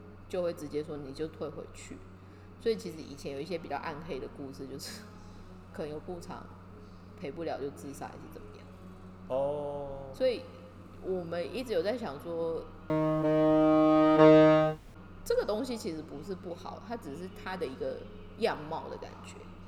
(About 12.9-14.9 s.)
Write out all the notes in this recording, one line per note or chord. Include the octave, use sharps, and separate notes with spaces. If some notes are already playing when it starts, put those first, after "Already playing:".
Already playing: D#3
D#3
D#3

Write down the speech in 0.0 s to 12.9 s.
就会直接说你就退回去，所以其实以前有一些比较暗黑的故事，就是可能有布厂赔不了就自杀还是怎么样。哦。所以我们一直有在想说，